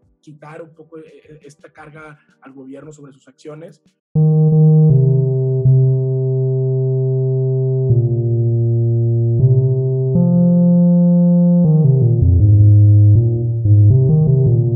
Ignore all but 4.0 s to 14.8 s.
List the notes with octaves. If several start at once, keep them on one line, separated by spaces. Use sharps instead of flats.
D#3
D#3
C3
C3
A#2
C3
F3
D#3
C3
A#2
F2
G#2
A#2
G#2
C3
D#3
C3
A#2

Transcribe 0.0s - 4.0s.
quitar un poco eh, esta carga al gobierno sobre sus acciones,